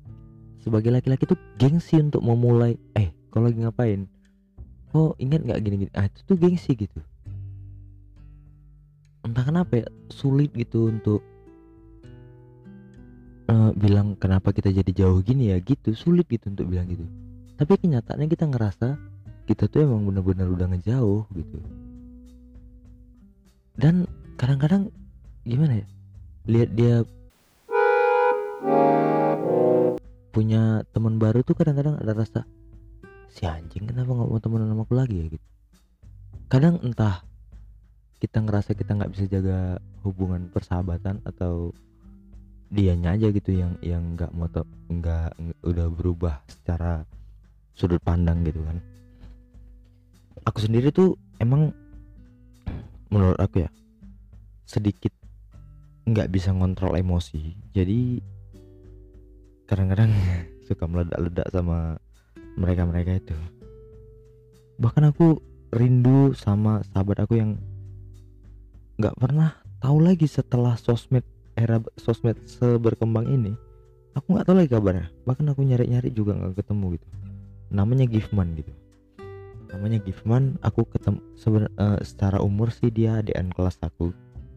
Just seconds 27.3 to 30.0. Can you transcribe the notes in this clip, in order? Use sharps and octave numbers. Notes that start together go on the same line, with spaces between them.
G#4 A#4 B4
D#3 G#3 A#3 C#4 G4
B2 D#3 F3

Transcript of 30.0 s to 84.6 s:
punya teman baru tuh kadang-kadang ada rasa si anjing kenapa nggak mau temenan sama aku lagi ya? Gitu. Kadang entah kita ngerasa kita nggak bisa jaga hubungan persahabatan atau dianya aja gitu yang yang nggak mau nggak udah berubah secara sudut pandang gitu kan aku sendiri tuh emang menurut aku ya sedikit nggak bisa ngontrol emosi. Jadi kadang-kadang suka meledak-ledak sama mereka-mereka itu. Bahkan aku rindu sama sahabat aku yang nggak pernah tahu lagi setelah sosmed era sosmed seberkembang ini. Aku nggak tahu lagi kabarnya. Bahkan aku nyari-nyari juga nggak ketemu gitu. Namanya Gifman gitu namanya Gifman aku ketemu seben, uh, secara umur sih dia adian kelas aku.